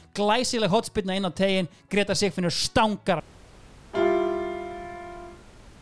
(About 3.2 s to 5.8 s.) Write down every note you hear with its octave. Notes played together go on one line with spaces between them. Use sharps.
G3 E4 F4